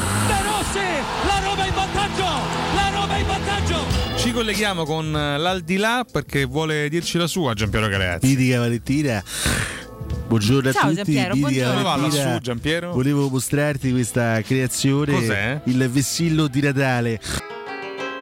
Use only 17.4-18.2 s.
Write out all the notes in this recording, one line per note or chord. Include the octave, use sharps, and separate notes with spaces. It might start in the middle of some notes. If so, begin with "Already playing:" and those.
Already playing: E4 G#4
A#3
C#4 G4
G3
C#4 E4 G#4 C5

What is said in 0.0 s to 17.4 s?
De Rossi, la Roma in vantaggio! La Roma in vantaggio! Ci colleghiamo con eh, l'aldilà perché vuole dirci la sua Giampiero Galeazzi. Pidica Valentina. Buongiorno Ciao, a tutti, Giampiero, Pidica buongiorno. Va lassù, Giampiero? Volevo mostrarti questa creazione, Cos'è? il vessillo di Natale,